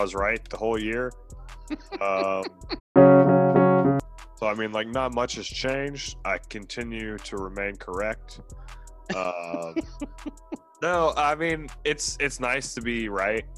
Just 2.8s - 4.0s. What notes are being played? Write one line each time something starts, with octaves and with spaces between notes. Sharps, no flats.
C#3 F#3 C#4
C#3 F#3 C#4
C#3 F#3 C#4
C#3